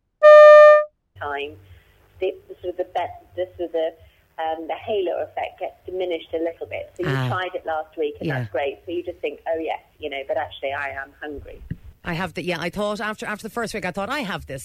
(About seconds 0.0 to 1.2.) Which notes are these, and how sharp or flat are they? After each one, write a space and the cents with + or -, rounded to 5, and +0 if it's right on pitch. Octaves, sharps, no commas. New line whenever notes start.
D5 +40